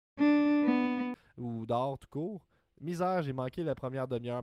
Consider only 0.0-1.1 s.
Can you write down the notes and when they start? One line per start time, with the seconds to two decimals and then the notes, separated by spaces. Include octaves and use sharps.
0.19 D4
0.64 B3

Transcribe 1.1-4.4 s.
ou d'art tout court. Misère, j'ai manqué la première demi-heure.